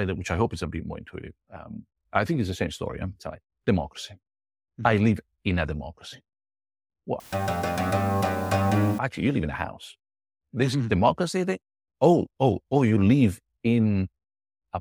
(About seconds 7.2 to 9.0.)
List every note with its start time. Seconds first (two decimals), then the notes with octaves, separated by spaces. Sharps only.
7.32 G2
7.48 F2
7.63 F2
7.78 F#2
7.92 G2
8.22 F#2
8.51 G2
8.71 G#2